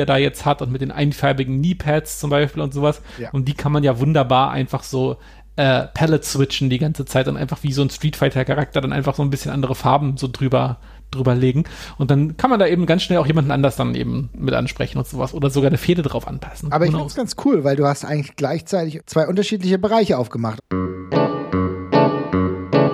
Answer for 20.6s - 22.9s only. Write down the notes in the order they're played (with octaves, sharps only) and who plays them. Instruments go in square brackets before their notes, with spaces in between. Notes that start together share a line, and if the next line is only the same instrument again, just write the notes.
[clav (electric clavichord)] F#2
C#3 E3 A3 D4
F#2
C#3 E3 A3 D4
F#2
C#3 E3 A3 D4